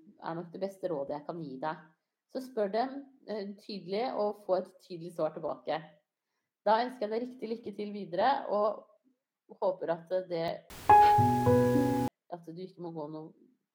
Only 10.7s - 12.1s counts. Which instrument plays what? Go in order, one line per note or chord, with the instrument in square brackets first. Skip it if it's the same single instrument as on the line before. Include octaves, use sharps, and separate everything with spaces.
[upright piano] G#4 [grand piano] G#5
[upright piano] B2
[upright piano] B2 [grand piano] B4
[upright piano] C#4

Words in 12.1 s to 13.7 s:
at du ikke må gå noe